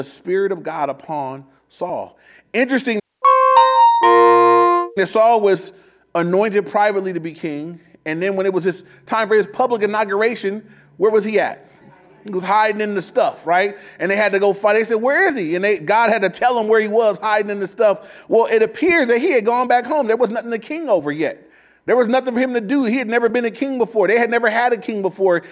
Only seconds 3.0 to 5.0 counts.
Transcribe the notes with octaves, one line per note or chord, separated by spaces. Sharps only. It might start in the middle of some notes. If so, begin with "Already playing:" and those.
C5 C#6
A#5
F4 A#4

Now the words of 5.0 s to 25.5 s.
that Saul was anointed privately to be king. And then when it was his time for his public inauguration, where was he at? He was hiding in the stuff, right? And they had to go fight. They said, Where is he? And they, God had to tell him where he was, hiding in the stuff. Well, it appears that he had gone back home. There was nothing to king over yet. There was nothing for him to do. He had never been a king before. They had never had a king before.